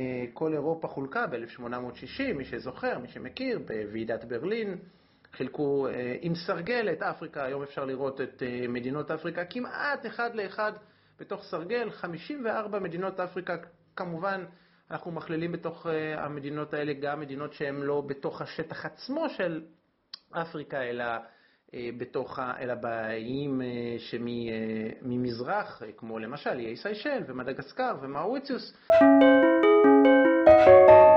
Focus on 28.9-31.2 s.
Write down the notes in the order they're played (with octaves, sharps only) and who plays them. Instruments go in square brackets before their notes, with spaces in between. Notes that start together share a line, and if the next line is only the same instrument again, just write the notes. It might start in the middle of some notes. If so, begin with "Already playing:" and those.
Already playing: [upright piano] E5
[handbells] C#4
C5
E4
G#4
C#4
C5
E4
[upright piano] D#5 [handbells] F#5
[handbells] F#4 [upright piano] C#5
[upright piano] D#5 [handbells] A5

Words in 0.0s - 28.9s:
כל אירופה חולקה ב-1860, מי שזוכר, מי שמכיר, בוועידת ברלין, חילקו אה, עם סרגל את אפריקה, היום אפשר לראות את אה, מדינות אפריקה כמעט אחד לאחד בתוך סרגל, 54 מדינות אפריקה, כמובן אנחנו מכלילים בתוך המדינות האלה גם מדינות שהן לא בתוך השטח עצמו של אפריקה, אלא בתוך, אלא באיים שממזרח, כמו למשל איי סיישל ומדגסקר ומאוריציוס,